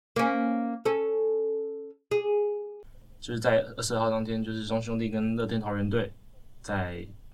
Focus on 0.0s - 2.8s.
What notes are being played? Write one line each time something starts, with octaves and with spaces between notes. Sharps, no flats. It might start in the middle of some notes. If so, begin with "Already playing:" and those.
A#3 C#4
C#4 A4
G#4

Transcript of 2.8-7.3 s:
就是在二十二号当天，就是中兄弟跟乐天桃园队在